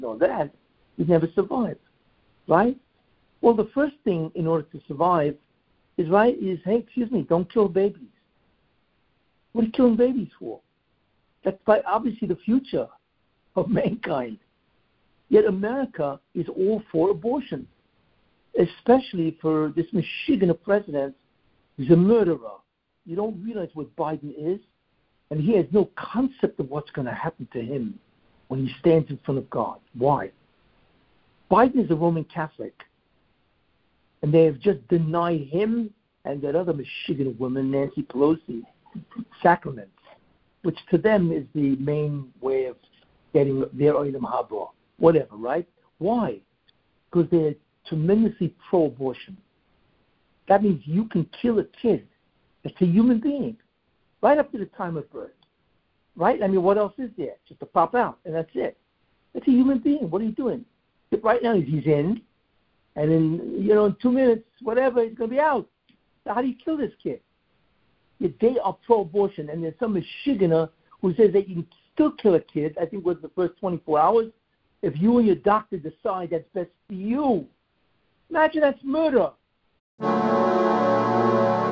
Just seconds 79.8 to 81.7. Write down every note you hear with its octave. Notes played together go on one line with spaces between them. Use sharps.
A#2 D3 F#3 A3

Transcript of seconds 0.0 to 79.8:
know that, we'd never survive, right? Well, the first thing in order to survive is right is hey, excuse me, don't kill babies. What are you killing babies for? That's quite obviously the future of mankind. Yet America is all for abortion, especially for this meshugana president who's a murderer. You don't realize what Biden is, and he has no concept of what's going to happen to him when he stands in front of God. Why? Biden is a Roman Catholic, and they have just denied him and that other meshugana woman, Nancy Pelosi, sacraments, which to them is the main way of getting their Olam Haba, whatever, right? Why? Because they're tremendously pro-abortion. That means you can kill a kid. It's a human being, right up to the time of birth, right? I mean, what else is there? Just to pop out, and that's it. It's a human being. What are you doing? right now he's in, and in you know in two minutes, whatever, he's gonna be out. So how do you kill this kid? They are pro-abortion, and there's some meshuganer who says that you can still kill a kid. I think was the first 24 hours. If you and your doctor decide that's best for you, imagine that's murder.